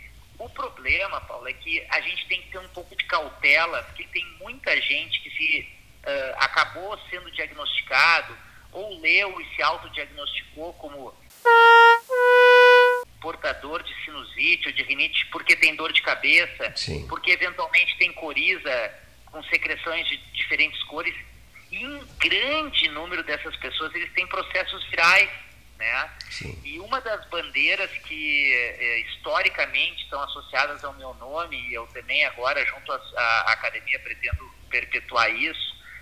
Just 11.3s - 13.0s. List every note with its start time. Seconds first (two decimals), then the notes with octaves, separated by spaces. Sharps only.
11.47 A#4
12.12 B4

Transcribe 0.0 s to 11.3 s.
O problema, Paulo, é que a gente tem que ter um pouco de cautela, porque tem muita gente que se uh, acabou sendo diagnosticado ou leu e se autodiagnosticou como